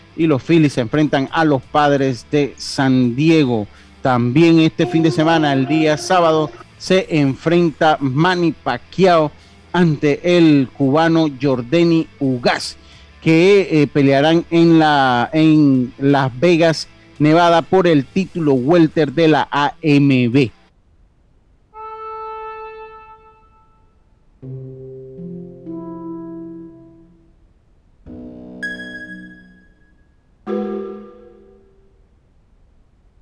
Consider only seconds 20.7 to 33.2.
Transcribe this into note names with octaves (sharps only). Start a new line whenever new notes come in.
A4
C3
F3
E4
B1 F#3
G#6
G#3 F4 G4 A#4 B4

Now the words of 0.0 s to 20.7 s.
y los Phillies se enfrentan a los Padres de San Diego. También este fin de semana, el día sábado, se enfrenta Manny Pacquiao ante el cubano Jordani Ugas, que eh, pelearán en, la, en Las Vegas Nevada por el título welter de la AMB.